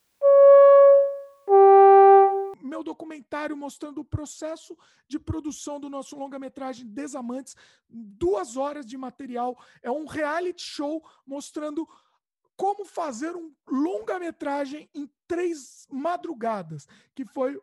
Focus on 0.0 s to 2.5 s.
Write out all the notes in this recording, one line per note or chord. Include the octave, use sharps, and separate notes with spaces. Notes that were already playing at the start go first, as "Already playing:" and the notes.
C#5
G4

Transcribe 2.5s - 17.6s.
meu documentário mostrando o processo de produção do nosso longa-metragem Desamantes. Duas horas de material. É um reality show mostrando como fazer um longa-metragem em três madrugadas, que foi